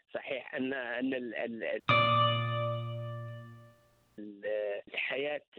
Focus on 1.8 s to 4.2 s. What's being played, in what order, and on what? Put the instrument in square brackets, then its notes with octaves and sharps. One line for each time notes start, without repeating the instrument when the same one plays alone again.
[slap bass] A#2 [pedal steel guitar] D5 D6 D#6